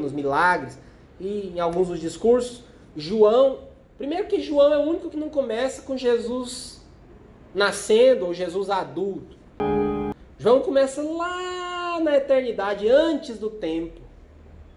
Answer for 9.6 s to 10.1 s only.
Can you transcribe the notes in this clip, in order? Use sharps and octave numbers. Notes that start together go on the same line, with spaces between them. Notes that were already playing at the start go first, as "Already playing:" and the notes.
Already playing: D2 D3 G#3 G#4 G5 G#5